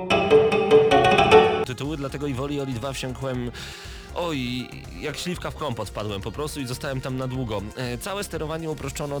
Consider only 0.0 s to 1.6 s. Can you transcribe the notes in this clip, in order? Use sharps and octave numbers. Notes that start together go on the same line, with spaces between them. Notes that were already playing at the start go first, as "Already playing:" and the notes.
Already playing: F#3
G3 E4
D3
G3
D3
C#3 F#4
F#4
G3
E4 G4
D4 F#4 A4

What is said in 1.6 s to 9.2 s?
tytuły, dlatego i Woli Oli 2 wsiąkłem Oj, jak śliwka w kompot wpadłem po prostu i zostałem tam na długo. E, całe sterowanie uproszczono